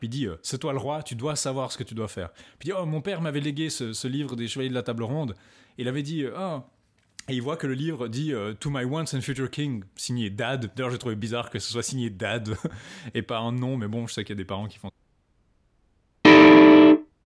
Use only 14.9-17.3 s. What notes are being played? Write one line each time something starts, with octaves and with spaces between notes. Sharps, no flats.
D#4 E4 G4 A4 D5